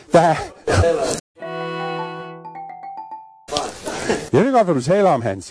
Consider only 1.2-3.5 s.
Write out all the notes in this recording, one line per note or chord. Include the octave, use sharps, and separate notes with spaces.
E3 B3 F#4 E5
F#5
G5
A5
A5
G5
F#5
G5
A5
A5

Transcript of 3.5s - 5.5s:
Jeg ved godt, hvad du taler om, Hans.